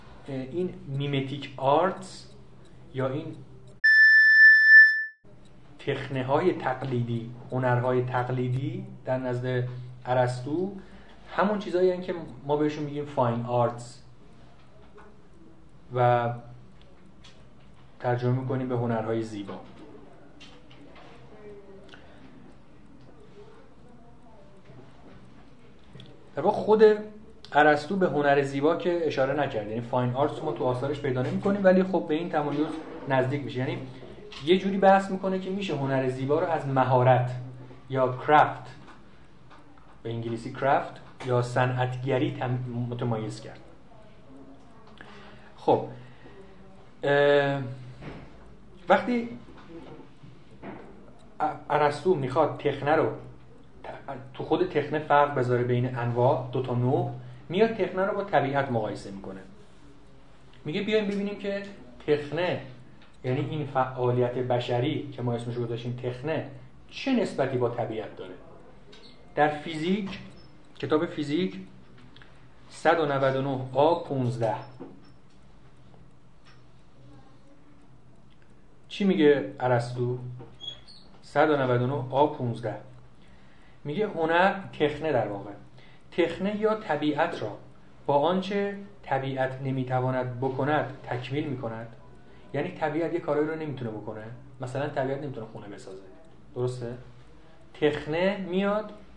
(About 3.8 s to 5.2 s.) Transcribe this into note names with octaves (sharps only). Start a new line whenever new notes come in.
A6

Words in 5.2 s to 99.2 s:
تخنه های تقلیدی هنرهای تقلیدی در نزد ارسطو همون چیزایی که ما بهشون میگیم fine arts و ترجمه می‌کنیم به هنرهای زیبا. واقع خود ارسطو به هنر زیبا که اشاره نکرد یعنی فاین آرتس ما تو آثارش پیدا نمی‌کنیم ولی خب به این تمایز نزدیک میشه. یعنی یه جوری بحث می‌کنه که میشه هنر زیبا رو از مهارت یا کرافت به انگلیسی کرافت یا صنعتگری متمایز کرد. خب وقتی ارسطو می‌خواد تخنه رو تو خود تخنه فرق بذاره بین انواع دو تا نوع. میاد تخنه رو با طبیعت مقایسه می‌کنه. میگه بیایم ببینیم که تخنه یعنی این فعالیت بشری که ما اسمش رو گذاشتیم تخنه چه نسبتی با طبیعت داره؟ در فیزیک کتاب فیزیک 199 آ 15 چی میگه ارسطو؟ 199 آ 15 میگه هنر تخنه در واقع. تخنه یا طبیعت را با آنچه طبیعت نمی‌تواند بکند تکمیل می‌کند. یعنی طبیعت یه کارایی رو نمی‌تونه بکنه. مثلا طبیعت نمی‌تونه خونه بسازه. درسته؟ تخنه میاد